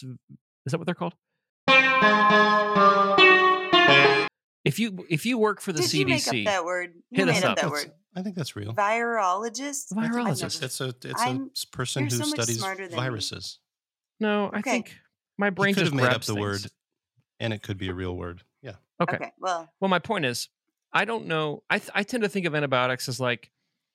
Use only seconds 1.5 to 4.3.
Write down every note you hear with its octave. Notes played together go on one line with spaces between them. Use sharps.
C4
G#3
G#3
G3
F#4
F4
C#3
G#4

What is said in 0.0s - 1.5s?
Is that what they're called?